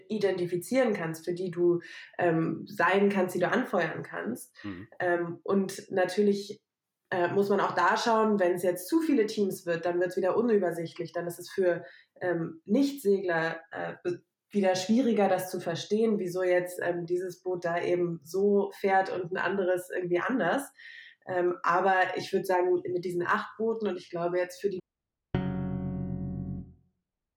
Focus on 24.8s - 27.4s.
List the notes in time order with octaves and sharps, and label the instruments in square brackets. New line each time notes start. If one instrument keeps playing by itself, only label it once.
[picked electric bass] F1 C#3 F#3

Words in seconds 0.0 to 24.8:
identifizieren kannst, für die du ähm, sein kannst, die du anfeuern kannst. Mhm. Ähm, und natürlich äh, muss man auch da schauen, wenn es jetzt zu viele Teams wird, dann wird es wieder unübersichtlich. Dann ist es für ähm, Nichtsegler äh, wieder schwieriger, das zu verstehen, wieso jetzt ähm, dieses Boot da eben so fährt und ein anderes irgendwie anders. Ähm, aber ich würde sagen, mit diesen acht Booten und ich glaube jetzt für die